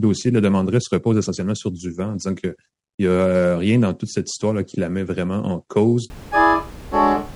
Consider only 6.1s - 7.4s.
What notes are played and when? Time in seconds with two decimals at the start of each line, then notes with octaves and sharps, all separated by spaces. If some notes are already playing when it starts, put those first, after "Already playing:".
6.32 E4 G#4 D5 G#5
6.92 G#3 D4 F#4 A4 C#5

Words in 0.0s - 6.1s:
dossier de la demanderesse se repose essentiellement sur du vent, en disant que il y a euh, rien dans toute cette histoire là qui la met vraiment en cause.